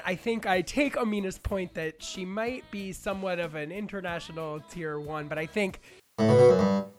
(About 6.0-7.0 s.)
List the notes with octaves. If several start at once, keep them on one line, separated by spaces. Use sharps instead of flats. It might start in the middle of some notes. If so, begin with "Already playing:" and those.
A2
B2
B2
F#2
G2